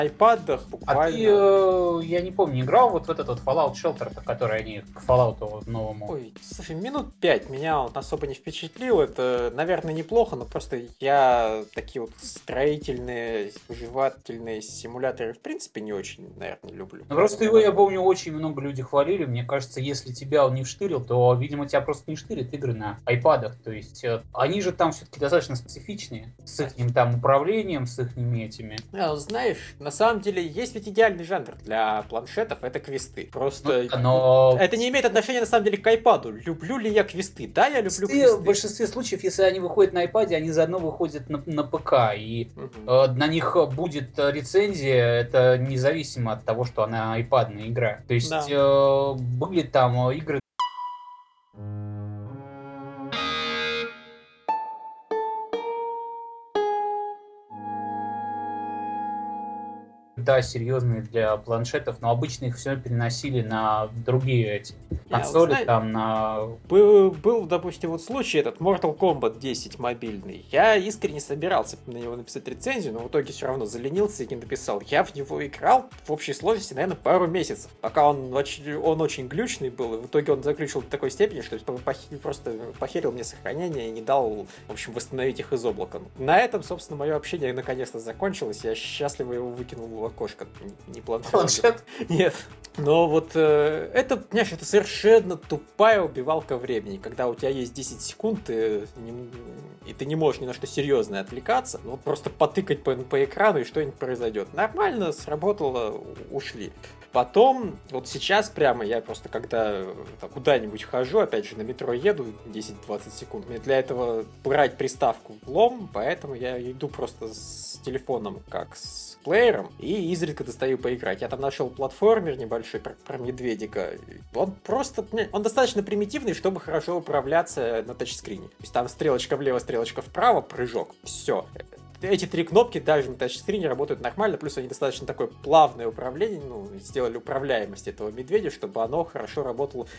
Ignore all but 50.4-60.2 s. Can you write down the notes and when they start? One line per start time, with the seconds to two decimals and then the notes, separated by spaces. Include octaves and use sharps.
50.60 B5
51.55 G#2
52.30 C#3 C#4
53.13 A#3 D#5
54.48 A5
55.11 A4
55.53 A#4
56.55 G#4
57.51 G#2 A#3 B3 G#5